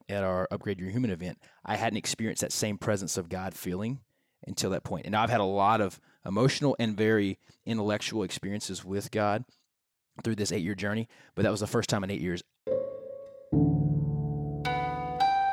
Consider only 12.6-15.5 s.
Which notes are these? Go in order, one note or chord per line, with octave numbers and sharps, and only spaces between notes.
C5 C#5
A1 D2
B3
G5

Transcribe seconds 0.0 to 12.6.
at our Upgrade Your Human event, I hadn't experienced that same presence of God feeling until that point. And I've had a lot of emotional and very intellectual experiences with God through this eight year journey, but that was the first time in eight years